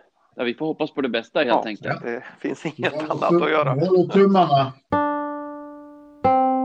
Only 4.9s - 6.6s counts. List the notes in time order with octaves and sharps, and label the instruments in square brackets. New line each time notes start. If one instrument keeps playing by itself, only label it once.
[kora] D4
C4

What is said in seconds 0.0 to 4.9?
ja, vi får hoppas på det bästa helt Ja, enkelt. det finns inget annat att göra. Håll tummarna,